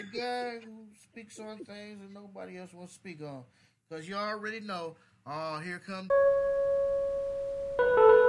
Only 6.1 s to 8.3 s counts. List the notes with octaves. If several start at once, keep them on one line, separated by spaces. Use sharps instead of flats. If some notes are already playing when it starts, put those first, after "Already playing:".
Already playing: C#5
B4
A4
B4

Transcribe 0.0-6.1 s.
a guy who speaks on things that nobody else wants to speak on. Cause you already know. Oh, here come